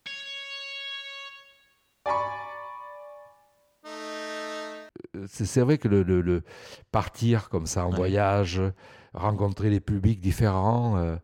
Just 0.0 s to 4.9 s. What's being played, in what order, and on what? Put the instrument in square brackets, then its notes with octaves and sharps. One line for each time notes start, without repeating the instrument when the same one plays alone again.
[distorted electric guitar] C#5
[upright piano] D5 G#5 A#5 B5 C#6
[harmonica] A3 D#4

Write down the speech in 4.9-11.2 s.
c'est vrai que le, le, le partir comme ça en Ouais. voyage, rencontrer des publics différents, euh,